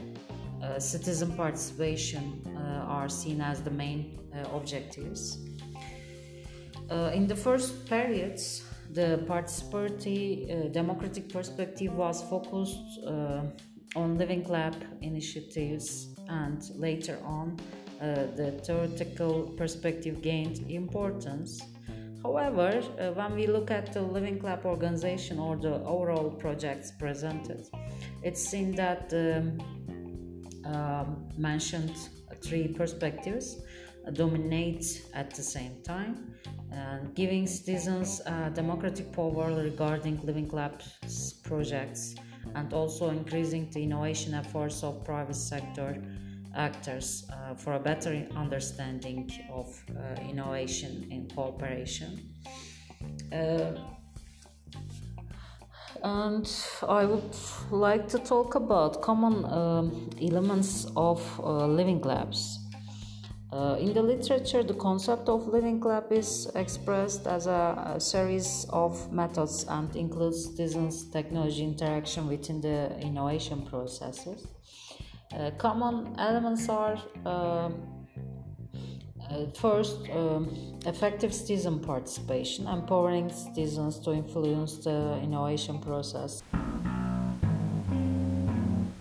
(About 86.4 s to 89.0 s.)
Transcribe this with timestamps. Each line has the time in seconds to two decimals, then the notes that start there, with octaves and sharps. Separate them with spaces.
86.53 F1 A#1
86.85 B1
87.43 G#2 D#3 E3
87.87 F#2 C4
88.47 F#2 A2 F#3 B3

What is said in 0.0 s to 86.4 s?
citizen participation uh, are seen as the main objectives. in the first periods, the participatory uh, democratic perspective was focused uh, on living lab initiatives and later on uh, the theoretical perspective gained importance however uh, when we look at the living lab organization or the overall projects presented it's seen that the um, mentioned three perspectives dominate at the same time, and giving citizens uh, democratic power regarding living labs projects and also increasing the innovation efforts of private sector actors uh, for a better understanding of uh, innovation in cooperation. And I would like to talk about common um, elements of uh, living labs. Uh, in the literature, the concept of living lab is expressed as a, a, series of methods and includes citizens' technology interaction within the innovation processes. Uh, common elements are uh, first, um, effective citizen participation, empowering citizens to influence the innovation process.